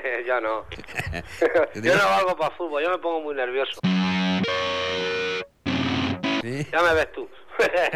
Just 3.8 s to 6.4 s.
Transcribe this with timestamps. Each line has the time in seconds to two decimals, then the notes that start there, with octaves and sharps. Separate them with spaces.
3.84 F#2
4.44 A#4 C#5
5.66 F#2 C3
6.24 C#4 E4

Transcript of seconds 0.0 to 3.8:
ya no. yo no valgo para fútbol, yo me pongo muy nervioso.